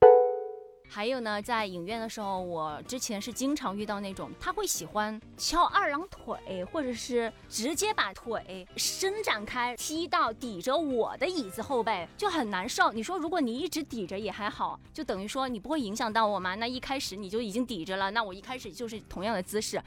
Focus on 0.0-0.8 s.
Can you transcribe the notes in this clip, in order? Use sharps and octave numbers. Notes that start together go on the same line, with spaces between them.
G#4 A4 B4 F#5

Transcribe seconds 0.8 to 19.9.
还有呢，在影院的时候，我之前是经常遇到那种他会喜欢翘二郎腿，或者是直接把腿伸展开踢到抵着我的椅子后背，就很难受。你说如果你一直抵着也还好，就等于说你不会影响到我吗？那一开始你就已经抵着了，那我一开始就是同样的姿势。